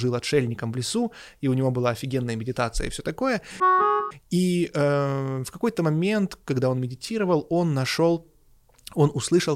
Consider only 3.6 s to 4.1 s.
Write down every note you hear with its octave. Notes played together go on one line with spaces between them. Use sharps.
F#4
G#4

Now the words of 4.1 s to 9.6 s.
И э, в какой-то момент, когда он медитировал, он нашел, он услышал,